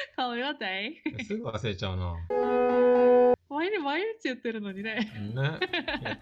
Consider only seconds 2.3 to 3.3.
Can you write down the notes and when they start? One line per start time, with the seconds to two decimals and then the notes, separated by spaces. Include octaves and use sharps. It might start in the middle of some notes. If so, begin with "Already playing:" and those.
Already playing: B3 G#4
2.43 B3
2.69 B3
2.95 B3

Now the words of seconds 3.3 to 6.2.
毎日毎日言ってるのにね。ね。